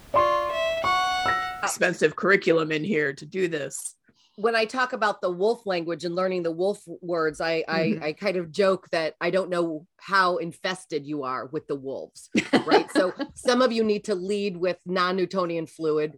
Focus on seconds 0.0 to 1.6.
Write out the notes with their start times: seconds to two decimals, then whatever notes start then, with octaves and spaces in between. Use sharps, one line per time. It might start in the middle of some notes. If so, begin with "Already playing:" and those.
0.14 F4 D5 C6 C#6
0.51 E5
0.84 F#5 C#6
1.26 E6 A#6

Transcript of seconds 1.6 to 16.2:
expensive curriculum in here to do this when I talk about the wolf language and learning the wolf words, I, Mhm. I I kind of joke that I don't know how infested you are with the wolves, right? so some of you need to lead with non-Newtonian fluid.